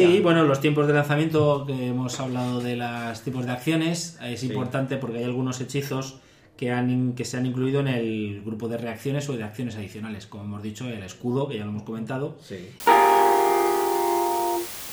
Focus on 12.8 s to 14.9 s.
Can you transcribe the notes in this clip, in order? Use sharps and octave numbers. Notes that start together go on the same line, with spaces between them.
F4 G4 G#4 A#4